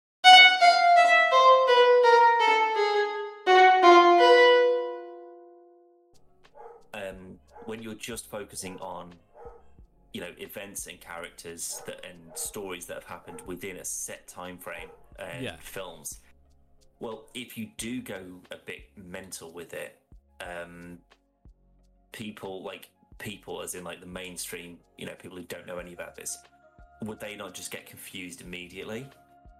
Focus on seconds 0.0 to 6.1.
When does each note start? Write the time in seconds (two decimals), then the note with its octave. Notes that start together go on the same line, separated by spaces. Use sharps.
0.24 F#5
0.61 F5
0.96 E5
1.32 C5
1.68 B4
2.04 A#4
2.40 A4
2.75 G#4
3.47 F#4
3.83 F4
4.19 B4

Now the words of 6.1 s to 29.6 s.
Um, when you're just focusing on you know events and characters that and stories that have happened within a set time frame and Yeah. films well if you do go a bit mental with it um people like people as in like the mainstream you know people who don't know any about this would they not just get confused immediately